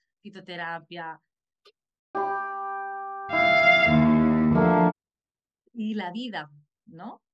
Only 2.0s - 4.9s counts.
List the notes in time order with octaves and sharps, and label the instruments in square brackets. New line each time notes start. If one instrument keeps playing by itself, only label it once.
[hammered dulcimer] G4 B5
[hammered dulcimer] E4 [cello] F5
[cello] D#2 [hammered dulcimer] C6
[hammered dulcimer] D3 A3 A#3 [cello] F3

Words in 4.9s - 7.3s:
y la vida, ¿no?